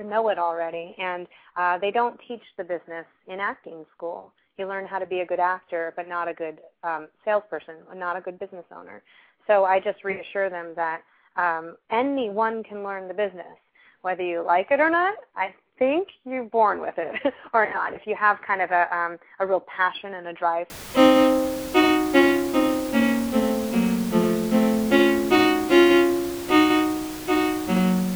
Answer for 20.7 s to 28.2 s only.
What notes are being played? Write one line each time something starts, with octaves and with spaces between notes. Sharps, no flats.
C4 D#4
D#4 F#4
C#4 F4
C4 D#4
A#3 C#4
A3 C4
F#3 A#3
F3 A3
A3 C4
C#4 F4
D#4 F#4
C#4 F4
D#4 F#4
D#4 F#4
F#3 A#3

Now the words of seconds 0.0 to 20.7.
know it already. And uh, they don't teach the business in acting school. You learn how to be a good actor, but not a good um, salesperson, not a good business owner. So I just reassure them that um, anyone can learn the business, whether you like it or not. I think you're born with it or not. If you have kind of a um, a real passion and a drive